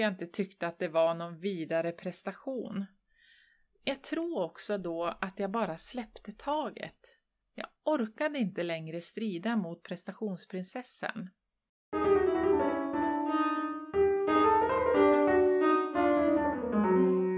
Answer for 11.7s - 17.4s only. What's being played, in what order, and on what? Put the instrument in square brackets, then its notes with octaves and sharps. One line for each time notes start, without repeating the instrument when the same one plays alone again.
[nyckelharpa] D#4 [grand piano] G#4
[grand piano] G4
F#4
[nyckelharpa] E4
[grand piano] F#4
G4
D4
[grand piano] C#4 [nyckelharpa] E4
[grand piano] D4 [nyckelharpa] E4
[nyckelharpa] D#4
[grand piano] G4
[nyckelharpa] D#4 [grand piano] G#4
[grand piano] A4
A#4
C5
B4
A#4
[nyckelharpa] D4 [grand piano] G4
[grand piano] F#4
[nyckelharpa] D#4
[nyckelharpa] D4 [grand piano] F4
[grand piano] E4
D#4
D4
C#4
B3
A#3
G#3
F#3
[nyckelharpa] C4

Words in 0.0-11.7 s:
jag inte tyckte att det var någon vidare prestation. Jag tror också då att jag bara släppte taget. Jag orkade inte längre strida mot prestationsprinsessan.